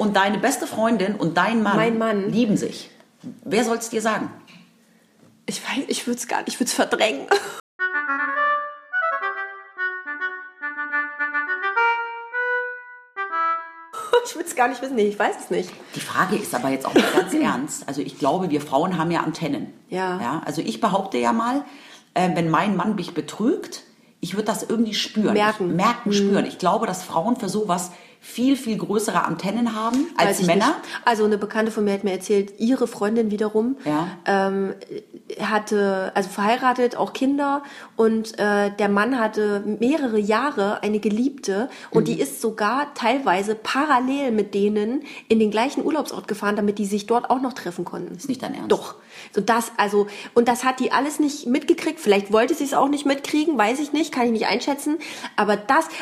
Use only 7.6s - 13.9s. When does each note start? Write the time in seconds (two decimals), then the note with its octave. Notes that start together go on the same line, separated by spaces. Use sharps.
7.80 F#4
7.94 D4
8.08 C#4
8.18 D4
8.27 C#5
8.36 D5
8.93 F#5
9.02 E5
9.12 C#5
9.22 G4
9.36 G4
9.78 F#4
10.07 D4
10.21 F#4
10.62 D4
10.77 D4
10.91 D4
11.19 D4
11.34 D4
11.48 F#4
11.63 G4
11.76 A#4
12.33 B4
13.17 G4
13.32 E4